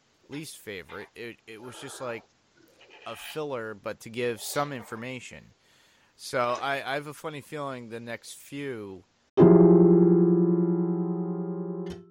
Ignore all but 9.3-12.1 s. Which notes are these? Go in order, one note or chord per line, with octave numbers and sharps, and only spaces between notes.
F3 F#3 E4 F4 G4 G#4